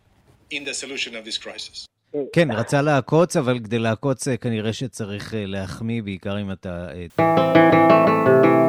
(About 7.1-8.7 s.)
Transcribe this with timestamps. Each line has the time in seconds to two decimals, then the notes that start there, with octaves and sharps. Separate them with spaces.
7.18 E3
7.37 C4
7.55 E3
7.72 E3
7.90 A3
8.07 A3
8.26 C3
8.43 E3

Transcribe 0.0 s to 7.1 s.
in the solution of this crisis. כן, רצה לעקוץ, אבל כדי לעקוץ אה, כנראה שצריך אה, להחמיא, בעיקר אם אתה אה,